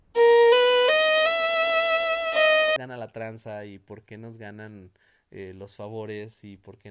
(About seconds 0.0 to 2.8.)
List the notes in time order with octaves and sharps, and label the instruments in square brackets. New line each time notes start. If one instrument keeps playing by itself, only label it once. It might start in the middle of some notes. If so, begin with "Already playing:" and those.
[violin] A#4
B4
D#5
E5
D#5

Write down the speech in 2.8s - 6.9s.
gana la tranza y por qué nos ganan eh, los favores y por qué